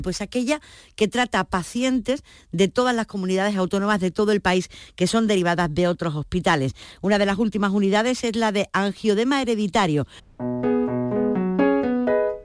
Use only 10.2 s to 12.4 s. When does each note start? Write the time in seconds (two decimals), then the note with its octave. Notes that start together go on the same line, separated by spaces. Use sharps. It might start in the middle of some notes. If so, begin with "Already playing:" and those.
10.40 B2
10.63 B3 G#4
10.88 B2
11.11 G#3 B3
11.35 F#3
11.59 C#4 G#4 C#5
11.83 B3
12.07 G#4 B4 D#5